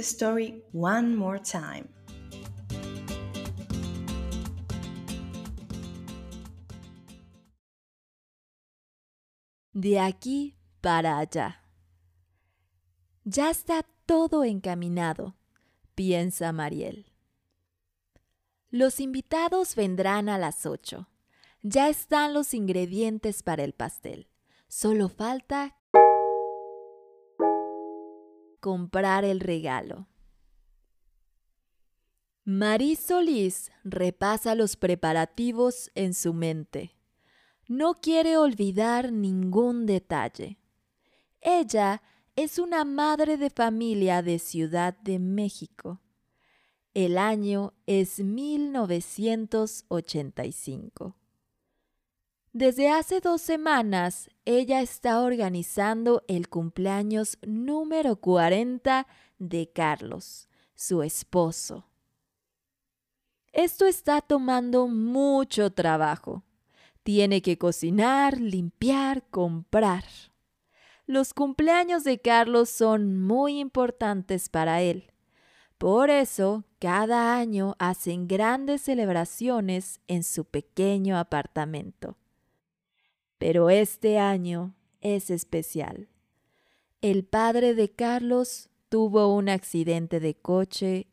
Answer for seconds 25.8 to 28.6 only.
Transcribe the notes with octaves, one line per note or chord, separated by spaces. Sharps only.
G4 A#4 D#5 G#5
E4 G#4 C5 D#5 G#5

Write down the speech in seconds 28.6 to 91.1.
comprar el regalo. Maris Solís repasa los preparativos en su mente. No quiere olvidar ningún detalle. Ella es una madre de familia de Ciudad de México. El año es 1985. Desde hace dos semanas, ella está organizando el cumpleaños número 40 de Carlos, su esposo. Esto está tomando mucho trabajo. Tiene que cocinar, limpiar, comprar. Los cumpleaños de Carlos son muy importantes para él. Por eso, cada año hacen grandes celebraciones en su pequeño apartamento. Pero este año es especial. El padre de Carlos tuvo un accidente de coche